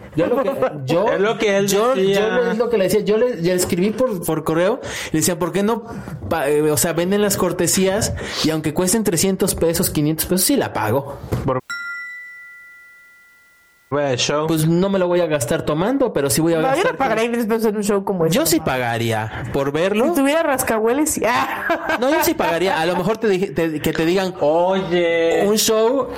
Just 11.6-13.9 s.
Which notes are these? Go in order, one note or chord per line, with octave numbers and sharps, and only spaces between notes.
F6 B6